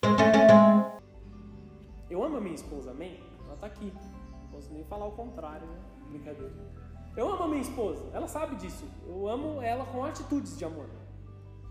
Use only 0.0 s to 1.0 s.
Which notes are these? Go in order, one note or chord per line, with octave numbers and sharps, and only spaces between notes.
G#3 C4
A3 C#4
A3 C#4
G#3 C4